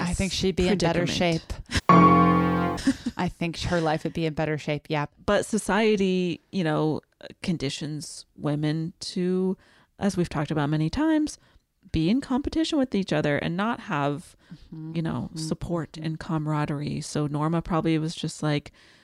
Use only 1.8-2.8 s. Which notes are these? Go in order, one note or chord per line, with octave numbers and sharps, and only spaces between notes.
F1 F3 C#6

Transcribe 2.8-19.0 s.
I think her life would be in better shape. Yeah. But society, you know, conditions women to, as we've talked about many times, be in competition with each other and not have, mm-hmm. you know, mm-hmm. support and camaraderie. So Norma probably was just like,